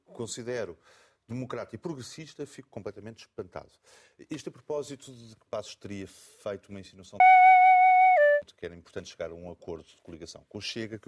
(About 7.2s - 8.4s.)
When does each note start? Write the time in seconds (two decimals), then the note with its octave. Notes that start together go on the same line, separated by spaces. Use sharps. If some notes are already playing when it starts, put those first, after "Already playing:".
Already playing: F#5
8.17 D5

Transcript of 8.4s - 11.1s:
de que era importante chegar a um acordo de coligação com o Chega, que